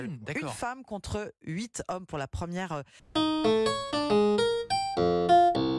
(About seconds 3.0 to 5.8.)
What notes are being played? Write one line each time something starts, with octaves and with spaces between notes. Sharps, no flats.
D#4
A3
C#5
D4
G#3
A#4
G5
F2
F4
C2